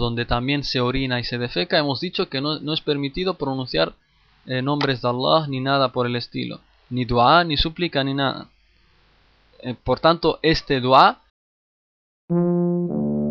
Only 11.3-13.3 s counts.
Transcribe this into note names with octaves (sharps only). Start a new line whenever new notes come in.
F3
D2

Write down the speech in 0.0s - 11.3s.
donde también se orina y se defeca, hemos dicho que no, no es permitido pronunciar eh, nombres de Allah ni nada por el estilo ni dua, ni súplica, ni nada. Eh, por tanto, este dua,